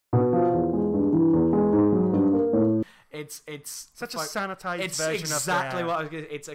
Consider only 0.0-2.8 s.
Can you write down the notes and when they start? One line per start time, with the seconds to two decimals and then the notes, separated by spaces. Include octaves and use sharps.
0.13 B2
0.33 F3
0.53 E2
0.73 G#3
0.93 G2
1.12 E3
1.33 E2
1.53 G#3
1.73 G#2
1.92 F#3
2.13 G2
2.33 A#3
2.53 A2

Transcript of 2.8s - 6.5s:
it's it's such a sanitized it's version exactly of what I was gonna, it's a